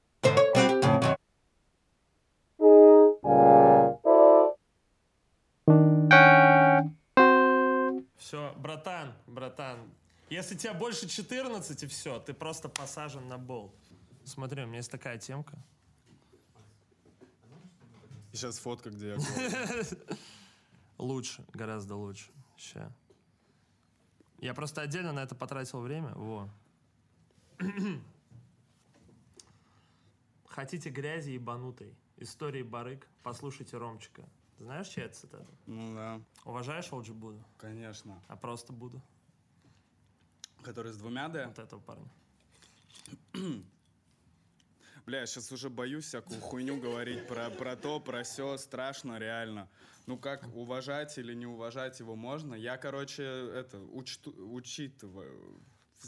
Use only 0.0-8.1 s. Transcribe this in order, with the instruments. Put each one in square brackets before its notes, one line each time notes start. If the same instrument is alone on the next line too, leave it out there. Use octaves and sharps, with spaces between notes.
[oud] G#2 D3 C5
C#5
G3 C4 F#4
G4
F2 A2 C#3
F#2 D#3 F#3
[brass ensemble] D#4 G#4
C#2 A#2 C#3 G3 F5 G#5
E4 F#4 A4 C5 D5
[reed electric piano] D#3 D4
[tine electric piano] C#4 F#5 G5
[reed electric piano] C4 F#4 [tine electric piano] C5